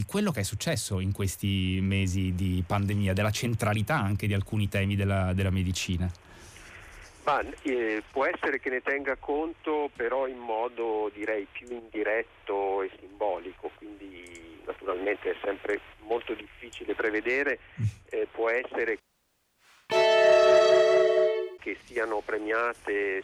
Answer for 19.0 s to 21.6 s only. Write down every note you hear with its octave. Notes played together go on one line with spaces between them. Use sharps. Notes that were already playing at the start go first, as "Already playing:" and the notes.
F#4 A4 D#5 E5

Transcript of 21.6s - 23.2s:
che siano premiate